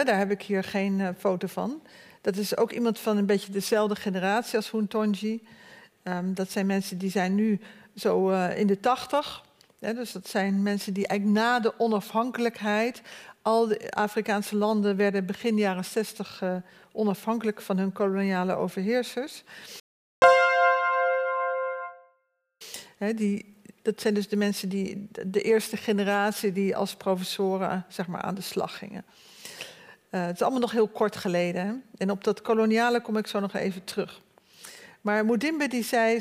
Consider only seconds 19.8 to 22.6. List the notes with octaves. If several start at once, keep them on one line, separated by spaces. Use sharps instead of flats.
C5 F5